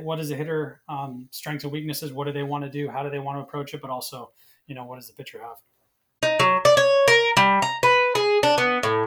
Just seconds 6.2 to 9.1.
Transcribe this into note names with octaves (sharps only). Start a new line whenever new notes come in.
D#4
F#3
D5
C#5
A#4
G3
A#5
B4
G#4
D4
B3
A2